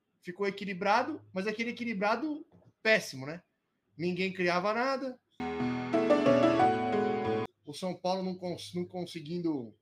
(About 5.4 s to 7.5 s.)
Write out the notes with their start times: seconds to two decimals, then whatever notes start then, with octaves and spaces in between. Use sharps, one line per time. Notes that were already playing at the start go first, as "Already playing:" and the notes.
Already playing: E2 G#3
5.60 B2
5.93 A3 E4 E5
6.10 D4 D5
6.26 B2 C#4 C#5
6.43 E4 E5
6.59 A2 F#4 F#5
6.92 G#3
7.25 A2